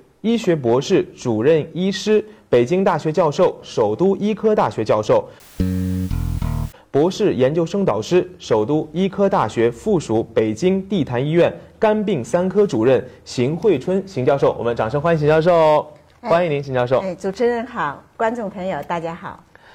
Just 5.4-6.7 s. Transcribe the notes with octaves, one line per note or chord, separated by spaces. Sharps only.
F#2
E1
D#1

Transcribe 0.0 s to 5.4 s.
医学博士、主任医师、北京大学教授、首都医科大学教授、